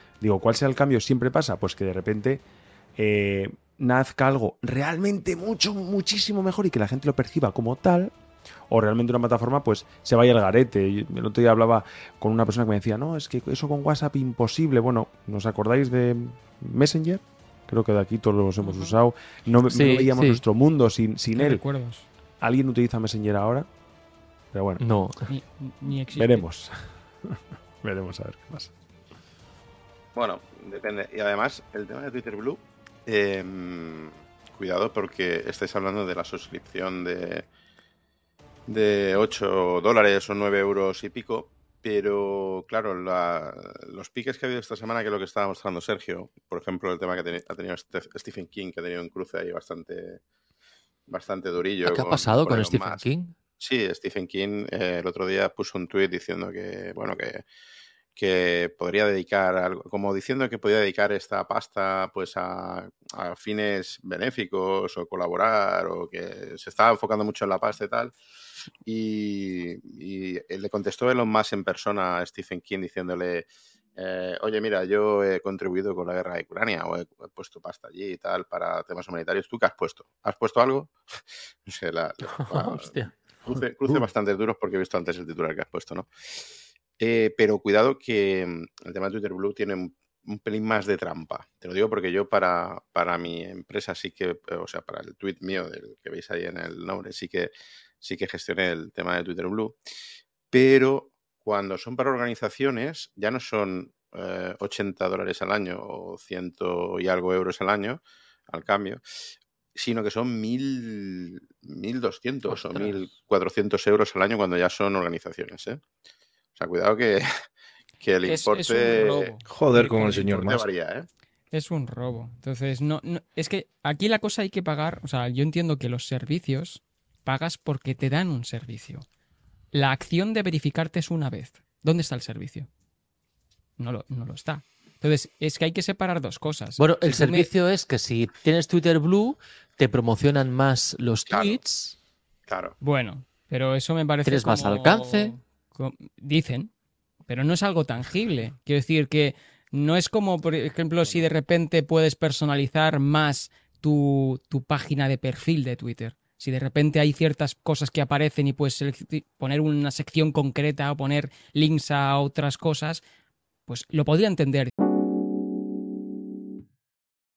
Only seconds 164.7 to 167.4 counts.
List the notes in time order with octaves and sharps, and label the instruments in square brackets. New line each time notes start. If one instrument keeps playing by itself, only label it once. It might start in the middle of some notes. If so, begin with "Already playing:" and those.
[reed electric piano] G3 A#3 C4 D4 F#4 G#4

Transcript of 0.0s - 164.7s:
Digo, ¿cuál será el cambio? Siempre pasa. Pues que de repente eh, nazca algo realmente mucho, muchísimo mejor y que la gente lo perciba como tal. O realmente una plataforma pues se vaya al garete. El otro día hablaba con una persona que me decía, no, es que eso con WhatsApp imposible. Bueno, ¿nos acordáis de Messenger? Creo que de aquí todos los hemos usado. No, veíamos sí. nuestro mundo sin, sin ¿Qué él. recuerdos? ¿Alguien utiliza Messenger ahora? Pero bueno, No. Ni, ni existe. veremos. veremos a ver qué pasa. Bueno, depende. Y además, el tema de Twitter Blue, eh, cuidado porque estáis hablando de la suscripción de, de 8 dólares o 9 euros y pico. Pero claro, la- los piques que ha habido esta semana, que es lo que estaba mostrando Sergio, por ejemplo, el tema que ha teni- ha tenido Steph- Stephen King, que ha tenido un cruce ahí bastante, bastante durillo. ¿Qué ha pasado con Stephen. King? Sí, Stephen King eh, el otro día puso un tuit diciendo que, bueno, que, que podría dedicar algo, como diciendo que podía dedicar esta pasta pues a, a fines benéficos o colaborar o que se estaba enfocando mucho en la pasta y tal. Y, y le contestó Elon Musk en persona a Stephen King diciéndole, eh, oye, mira, yo he contribuido con la guerra de Ucrania o he, he puesto pasta allí y tal para temas humanitarios. ¿Tú qué has puesto? ¿Has puesto algo? no sé, la, la- Hostia. cruce, cruce bastante duros porque he visto antes el titular que has puesto, ¿no? Eh, pero cuidado que mm, el tema de Twitter Blue tiene un, un pelín más de trampa. Te lo digo porque yo para, para mi empresa sí que, eh, o sea, para el tweet mío del que veis ahí en el nombre, sí que, sí que gestioné el tema de Twitter Blue. Pero cuando son para organizaciones, ya no son eh, 80 dólares al año o ciento y algo euros al año al cambio, sino que son mil, 1.200 o Ostras. 1.400 euros al año cuando ya son organizaciones. ¿eh? O sea, cuidado que, que el Es- es importe, un robo. Joder con el señor Musk. varía. ¿eh? Es un robo. Entonces, no, no- es que aquí la cosa hay que pagar. O sea, yo entiendo que los servicios pagas porque te dan un servicio. La acción de verificarte es una vez. ¿Dónde está el servicio? No lo, no lo está. Entonces, es que hay que separar dos cosas. Bueno, el Si tú me- servicio es que si tienes Twitter Blue, te promocionan más los Claro. tweets. Claro. Bueno, pero eso me parece. Tienes más alcance. Dicen, pero no es algo tangible. Quiero decir que no es como, por ejemplo, si de repente puedes personalizar más tu, tu página de perfil de Twitter. Si de repente hay ciertas cosas que aparecen y puedes poner una sección concreta o poner links a otras cosas, pues lo podría entender.